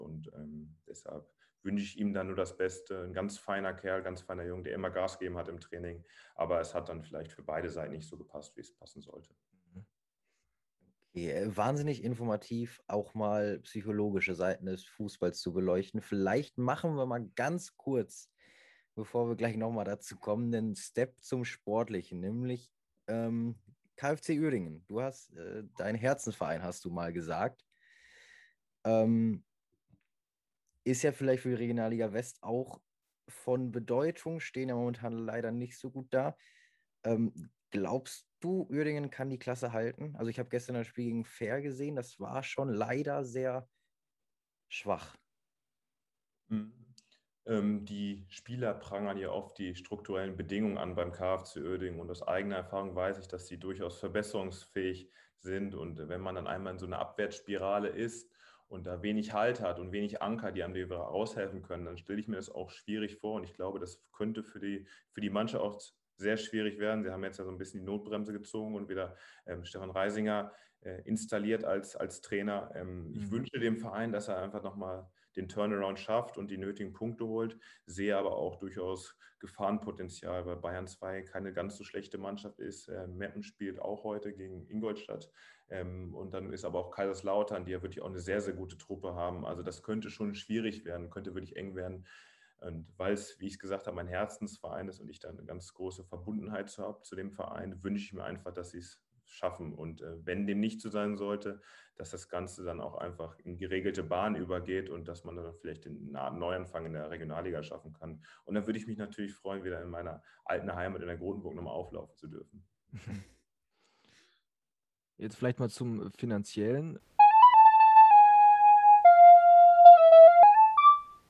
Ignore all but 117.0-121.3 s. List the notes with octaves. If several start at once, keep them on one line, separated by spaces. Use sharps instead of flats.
G#5
A5
B5
A5
A5
A5
A5
G#5
F5
F5
E5
E5
F5
G#5
A5
D6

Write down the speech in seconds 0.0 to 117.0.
Und ähm, deshalb wünsche ich ihm dann nur das Beste. Ein ganz feiner Kerl, ganz feiner Junge, der immer Gas gegeben hat im Training. Aber es hat dann vielleicht für beide Seiten nicht so gepasst, wie es passen sollte. Okay, äh, wahnsinnig informativ, auch mal psychologische Seiten des Fußballs zu beleuchten. Vielleicht machen wir mal ganz kurz, bevor wir gleich nochmal dazu kommen, einen Step zum Sportlichen, nämlich ähm, KfC Uerdingen, du hast äh, dein Herzensverein, hast du mal gesagt. Ähm, ist ja vielleicht für die Regionalliga West auch von Bedeutung, stehen ja momentan leider nicht so gut da. Ähm, glaubst du, Uerdingen kann die Klasse halten? Also ich habe gestern das Spiel gegen Fair gesehen, das war schon leider sehr schwach. Mhm. Ähm, die Spieler prangern ja oft die strukturellen Bedingungen an beim KfC Oerding und aus eigener Erfahrung weiß ich, dass sie durchaus verbesserungsfähig sind. Und wenn man dann einmal in so einer Abwärtsspirale ist und da wenig Halt hat und wenig Anker, die einem wieder aushelfen können, dann stelle ich mir das auch schwierig vor. Und ich glaube, das könnte für die, für die Mannschaft auch sehr schwierig werden. Sie haben jetzt ja so ein bisschen die Notbremse gezogen und wieder ähm, Stefan Reisinger äh, installiert als, als Trainer. Ähm, mhm. Ich wünsche dem Verein, dass er einfach nochmal den Turnaround schafft und die nötigen Punkte holt, sehe aber auch durchaus Gefahrenpotenzial, weil Bayern 2 keine ganz so schlechte Mannschaft ist. Äh, Meppen spielt auch heute gegen Ingolstadt ähm, und dann ist aber auch Kaiserslautern, die ja wirklich auch eine sehr, sehr gute Truppe haben. Also das könnte schon schwierig werden, könnte wirklich eng werden. Und weil es, wie ich es gesagt habe, mein Herzensverein ist und ich da eine ganz große Verbundenheit zu habe zu dem Verein, wünsche ich mir einfach, dass sie es schaffen. Und äh, wenn dem nicht so sein sollte, dass das Ganze dann auch einfach in geregelte Bahn übergeht und dass man dann vielleicht den Neuanfang in der Regionalliga schaffen kann. Und dann würde ich mich natürlich freuen, wieder in meiner alten Heimat in der Grotenburg nochmal auflaufen zu dürfen. Jetzt vielleicht mal zum Finanziellen.